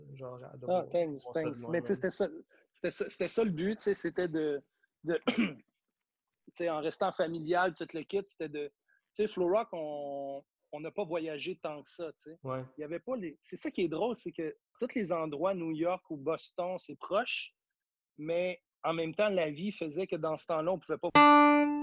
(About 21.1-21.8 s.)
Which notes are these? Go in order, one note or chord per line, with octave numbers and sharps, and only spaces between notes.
D4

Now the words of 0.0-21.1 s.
Genre, ah, thanks, thanks. Mais c'était ça, c'était ça, le but, c'était de, de en restant familial, toute le kit, c'était de, tu sais, Flow Rock, on n'a pas voyagé tant que ça, tu sais. Il y avait pas les... C'est ça qui est drôle, c'est que tous les endroits, New York ou Boston, c'est proche, mais en même temps, la vie faisait que dans ce temps-là, on ne pouvait pas